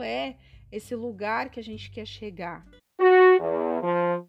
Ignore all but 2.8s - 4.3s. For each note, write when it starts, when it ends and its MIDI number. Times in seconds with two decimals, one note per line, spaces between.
3.00 3.34 66
3.39 3.81 40
3.82 4.14 53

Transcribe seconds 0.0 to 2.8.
é esse lugar que a gente quer chegar?